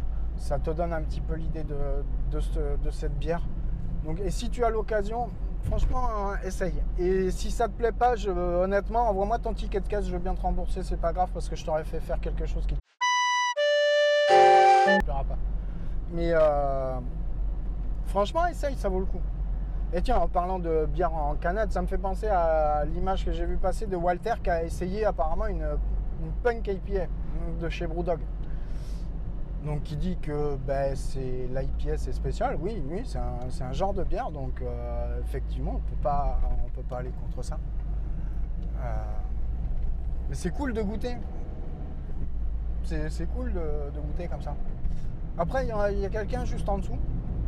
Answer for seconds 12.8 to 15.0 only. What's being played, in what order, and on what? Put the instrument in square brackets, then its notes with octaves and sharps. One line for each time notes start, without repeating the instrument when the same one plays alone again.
[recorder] B5
D5
[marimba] F#4 G#4 C5 [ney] G5
[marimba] G3 G#5 A6 [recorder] D5